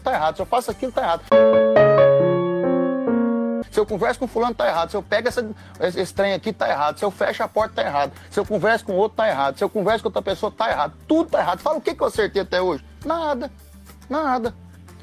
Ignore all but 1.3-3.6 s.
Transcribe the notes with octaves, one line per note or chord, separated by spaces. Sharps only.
A3 C#5
C#5
C#3 D#5
C#5
F3
C4
A#3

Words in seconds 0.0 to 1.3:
tá errado, se eu faço aquilo tá errado,